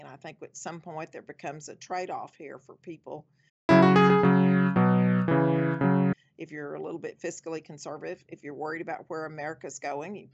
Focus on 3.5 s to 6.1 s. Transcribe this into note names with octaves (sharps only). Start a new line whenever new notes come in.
C#3 F#3 E4
F#4
G#4
G#4
C#3 F#3
B2 F#3
C#3 E3
C#3 F#3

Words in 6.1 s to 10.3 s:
If you're a little bit fiscally conservative, if you're worried about where America's going, you've